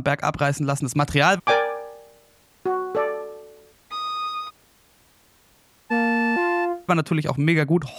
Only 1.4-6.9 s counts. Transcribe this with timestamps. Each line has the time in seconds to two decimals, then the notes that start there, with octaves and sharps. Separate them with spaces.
1.47 A#4 D5 G5 G#5 D6
2.66 F#4
2.95 A4 D5
3.91 D#6
5.90 A#3 A5
6.36 F4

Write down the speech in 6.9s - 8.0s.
war natürlich auch mega gut,